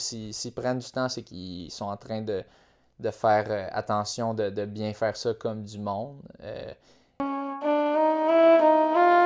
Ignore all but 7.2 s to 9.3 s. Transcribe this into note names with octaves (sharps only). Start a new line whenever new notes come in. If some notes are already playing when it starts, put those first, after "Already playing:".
Already playing: C#4
D4
D#4
E4
D#4
F4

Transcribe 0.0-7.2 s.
S'ils prennent du temps, c'est qu'ils sont en train de, faire attention, de, bien faire ça comme du monde.